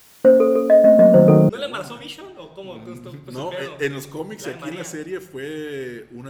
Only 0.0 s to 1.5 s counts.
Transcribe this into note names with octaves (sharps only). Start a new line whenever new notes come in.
A#3 C#4 C5
A4
A4
D#5
A3 C4 D#5
F#3 A#3 D#5
D#3 F#3 C5
D#3 F#3 A4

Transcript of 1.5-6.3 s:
¿No le embarazó Vision? ¿O cómo? ¿Cómo estuvo- cómo No, en, en los cómics y aquí en la serie fue una